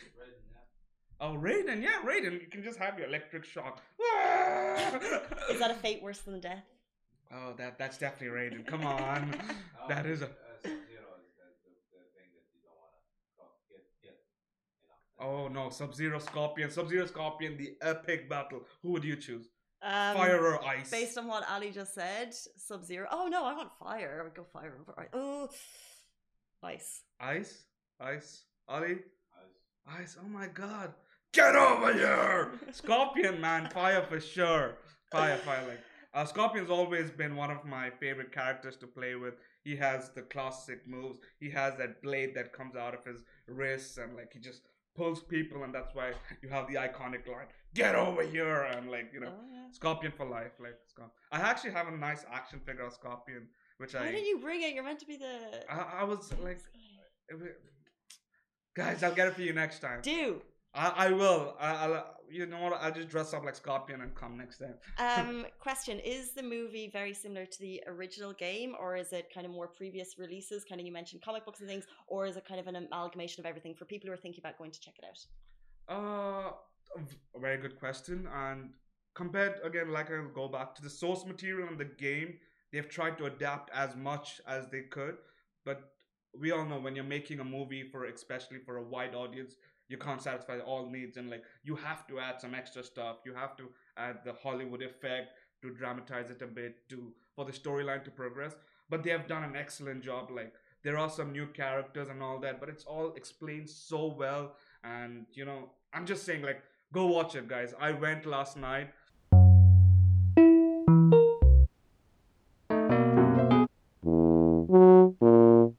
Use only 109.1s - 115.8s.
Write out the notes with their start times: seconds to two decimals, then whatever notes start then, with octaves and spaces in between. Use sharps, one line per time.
109.33 F#2
110.37 E4
110.88 E3
111.12 A#4
111.42 C2
112.70 A3 D#4
112.89 B2 A#3 D5
113.17 F#2 C3 F#3
113.37 C5 E5
113.51 B1 B2 G#4
114.04 E2
114.70 F#3
115.21 A#2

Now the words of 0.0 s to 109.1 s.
Oh, Raiden, yeah, Raiden. You can just have your electric shock. Is that a fate worse than death? Oh, that that's definitely Raiden. Come on, that is a. Uh, Sub-Zero is the, the, the thing that you don't want to get, get, you know. Oh no, Sub Zero Scorpion, Sub Zero Scorpion, the epic battle. Who would you choose? Um, Fire or ice? Based on what Ali just said, Sub Zero. Oh no, I want fire. I would go fire over ice. Oh, ice. Ice, ice, Ali, Ice. ice. Oh my God, get over here! Scorpion, man, fire for sure. Fire, fire. Like uh, Scorpion's always been one of my favorite characters to play with. He has the classic moves. He has that blade that comes out of his wrists, and like he just pulls people, and that's why you have the iconic line, "Get over here!" And like you know, Oh, yeah. Scorpion for life. Like Scorpion. I actually have a nice action figure of Scorpion, which Why I didn't you bring it? You're meant to be the. I, I was like, guys, I'll get it for you next time. Do. I, I will. I, I'll. You know what? I'll just dress up like Scorpion and come next time. Um, question: Is the movie very similar to the original game, or is it kind of more previous releases? Kind of you mentioned comic books and things, or is it kind of an amalgamation of everything for people who are thinking about going to check it out? Uh, a very good question. And compared again, like I'll go back to the source material in the game, they've tried to adapt as much as they could. But we all know when you're making a movie for, especially for a wide audience, you can't satisfy all needs, and like you have to add some extra stuff. You have to add the Hollywood effect to dramatize it a bit to for the storyline to progress. But they have done an excellent job. Like there are some new characters and all that, but it's all explained so well. And you know, I'm just saying, like, go watch it, guys. I went last night.